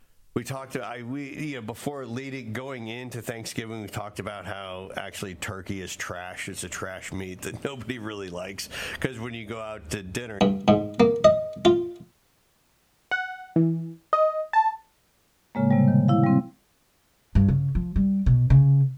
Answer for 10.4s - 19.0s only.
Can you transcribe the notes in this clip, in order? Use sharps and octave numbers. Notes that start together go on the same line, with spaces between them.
G2
G#2
A#3
D#5
F4
F#5
E3
D#5
A5
A2 C#3 G#3 A#3
C3 G3
D#3
E4 F5
G3 C4
G2
C#3
F3
G3
B2
C#3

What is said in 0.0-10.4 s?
We talked. I we you know before leading going into Thanksgiving, we talked about how actually turkey is trash. It's a trash meat that nobody really likes because when you go out to dinner,